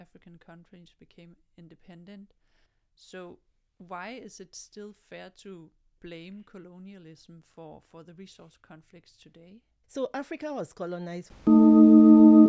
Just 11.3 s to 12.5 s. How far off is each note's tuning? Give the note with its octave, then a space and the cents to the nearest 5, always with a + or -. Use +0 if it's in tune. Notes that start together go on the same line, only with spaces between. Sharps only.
A3 +15 D#4 +0